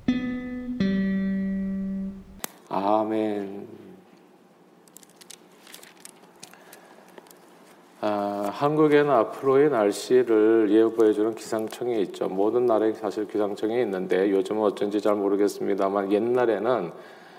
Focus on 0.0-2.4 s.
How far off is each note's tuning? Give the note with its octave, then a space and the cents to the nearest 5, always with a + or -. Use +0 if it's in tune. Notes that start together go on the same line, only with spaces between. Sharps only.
B3 +20
G3 -25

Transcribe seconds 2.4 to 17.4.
아멘. 아, 한국에는 앞으로의 날씨를 예보해주는 기상청이 있죠. 모든 나라에 사실 기상청이 있는데 요즘은 어쩐지 잘 모르겠습니다만 옛날에는 아,